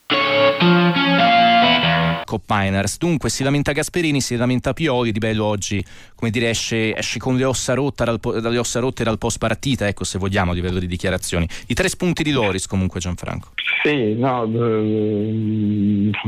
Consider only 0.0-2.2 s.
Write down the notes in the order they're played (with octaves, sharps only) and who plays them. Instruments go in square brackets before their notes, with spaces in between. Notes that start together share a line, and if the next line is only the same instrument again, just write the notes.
[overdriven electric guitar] D3 C#5
F3
C#4
A#2 F5
B3 E4
E2